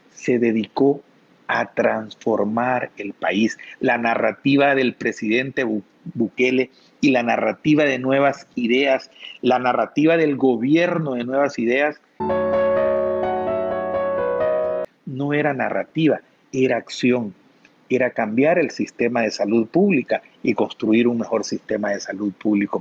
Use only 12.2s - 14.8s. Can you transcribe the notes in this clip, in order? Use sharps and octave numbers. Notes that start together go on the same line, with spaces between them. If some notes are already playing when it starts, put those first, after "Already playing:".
Already playing: F#2 D#3 F#3 A3 D#4 A5
C#5
C#5
D#5
F#5
E5
C#5
C#5
B4
D#5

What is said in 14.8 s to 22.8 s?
no era narrativa, era acción, era cambiar el sistema de salud pública y construir un mejor sistema de salud público